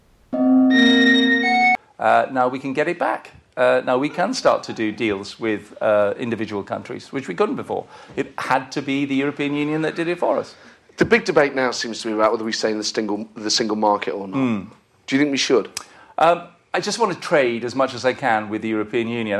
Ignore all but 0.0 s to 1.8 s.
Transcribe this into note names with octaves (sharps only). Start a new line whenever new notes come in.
C4 D#5
A#3 A#6
F#5 C#7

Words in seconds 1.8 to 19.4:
Uh, now we can get it back. Uh, now we can start to do deals with uh, individual countries, which we couldn't before. It had to be the European Union that did it for us. The big debate now seems to be about whether we stay in the single, the single market or not. Mm. Do you think we should? Um, I just want to trade as much as I can with the European Union.